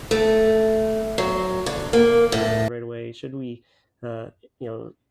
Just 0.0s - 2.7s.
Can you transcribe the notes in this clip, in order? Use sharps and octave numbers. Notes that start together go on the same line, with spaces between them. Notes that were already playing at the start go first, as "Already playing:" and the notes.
A3
F#3
D3
A#3
A2